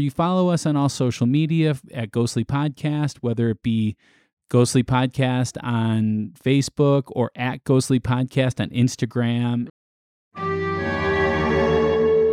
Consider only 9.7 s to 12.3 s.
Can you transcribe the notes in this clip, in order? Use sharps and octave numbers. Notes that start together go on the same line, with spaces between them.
F#2 E3 G4 D6
D#2 C#5 G#6
A4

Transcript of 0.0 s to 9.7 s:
you follow us on all social media at Ghostly Podcast, whether it be Ghostly Podcast on Facebook or at Ghostly Podcast on Instagram